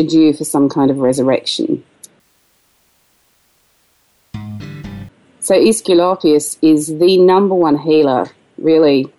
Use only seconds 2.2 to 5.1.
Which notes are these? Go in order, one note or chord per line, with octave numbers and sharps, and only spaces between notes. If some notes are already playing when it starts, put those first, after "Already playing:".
G#2
D3 E3 F3 G3
F1 G2 G3